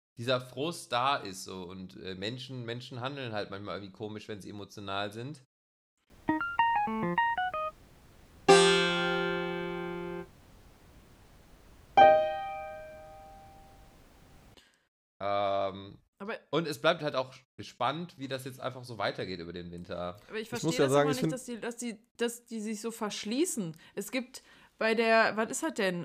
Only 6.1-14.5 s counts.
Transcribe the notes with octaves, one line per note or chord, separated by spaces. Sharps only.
D#4
F6
A#5
G#5
A3
F3
A#5
F#5
D#5
F3 G4
D#5 G5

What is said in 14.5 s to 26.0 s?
Ähm, Aber und es bleibt halt auch spannend, wie das jetzt einfach so weitergeht über den Winter. Aber ich muss verstehe ja das sagen, immer ich nicht, dass die, dass, die, dass die sich so verschließen. Es gibt bei der, was ist das denn?